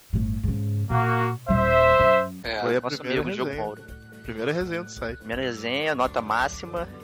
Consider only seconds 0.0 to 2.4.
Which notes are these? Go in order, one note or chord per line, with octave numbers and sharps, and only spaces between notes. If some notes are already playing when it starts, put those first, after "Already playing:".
G1 A2
G#2 C#3
A#2 A#3 F#4
D#1 G3 C5 E5
F#2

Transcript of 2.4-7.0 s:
é, foi a nosso primeira amigo resenha. Jogo Mauro. Primeira resenha do site. Primeira resenha, nota máxima.